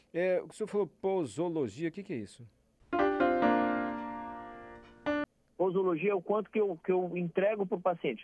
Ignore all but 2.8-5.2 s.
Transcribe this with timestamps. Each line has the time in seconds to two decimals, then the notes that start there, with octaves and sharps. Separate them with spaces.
2.93 F4
2.99 D4 G4
3.20 C4 F4
3.42 A#3 D4
5.06 D4